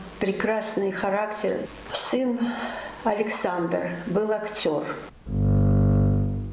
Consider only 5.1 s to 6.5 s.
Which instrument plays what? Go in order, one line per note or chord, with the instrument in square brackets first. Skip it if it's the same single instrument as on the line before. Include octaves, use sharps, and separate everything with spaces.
[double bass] G1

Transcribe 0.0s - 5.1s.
прекрасный характер. Сын Александр был актер.